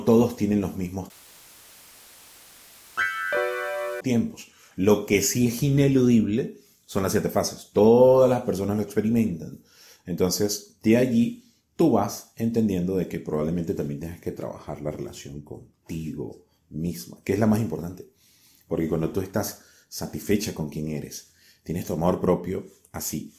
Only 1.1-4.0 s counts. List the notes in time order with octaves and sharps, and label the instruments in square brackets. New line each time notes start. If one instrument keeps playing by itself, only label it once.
[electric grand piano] E6 F#6 G6 A6 B6 C#7
F#4 B4 D5